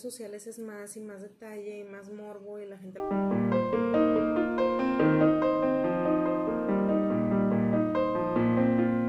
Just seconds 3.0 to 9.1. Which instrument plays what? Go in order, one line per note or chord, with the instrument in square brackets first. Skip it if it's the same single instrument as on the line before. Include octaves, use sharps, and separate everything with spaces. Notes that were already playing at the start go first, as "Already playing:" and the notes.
Already playing: [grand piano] D#4 G4
G3
A#2
C5
A#3
D#4
A#3
F4
C5
C4
D#3
D#4
C5
C4
F3
D#4
C5
A#3
G3
D#4
A#2
G3
A#2
D#4
C5
F3
A#2
C4
F4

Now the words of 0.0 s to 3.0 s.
sociales es más y más detalle y más morbo y la gente